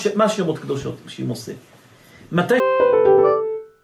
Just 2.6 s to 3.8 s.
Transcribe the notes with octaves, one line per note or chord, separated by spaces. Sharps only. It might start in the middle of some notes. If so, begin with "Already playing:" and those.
Already playing: G4 C5
B4
A4
G4
A4
D5